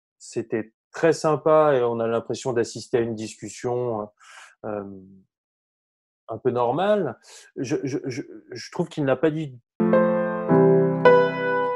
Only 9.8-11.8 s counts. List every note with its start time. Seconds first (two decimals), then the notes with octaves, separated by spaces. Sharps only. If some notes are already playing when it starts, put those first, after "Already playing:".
Already playing: A2 F3 A3
9.93 C5
10.49 C3 E3 G3
11.05 B4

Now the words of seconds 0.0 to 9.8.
c'était très sympa et on a l'impression d'assister à une discussion un peu normal. Je, trouve qu'il n'a pas dit